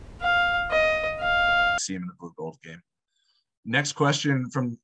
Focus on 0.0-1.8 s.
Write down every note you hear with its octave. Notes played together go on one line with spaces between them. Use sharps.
F5
D#5
F5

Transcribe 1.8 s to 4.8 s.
see him in the blue gold game. Next question from